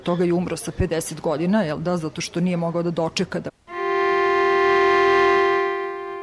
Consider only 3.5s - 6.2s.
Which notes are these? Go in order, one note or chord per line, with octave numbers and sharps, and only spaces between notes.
F4 G4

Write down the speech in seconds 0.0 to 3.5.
toga je umro sa 50 godina, jel da, zato što nije mogao da dočeka da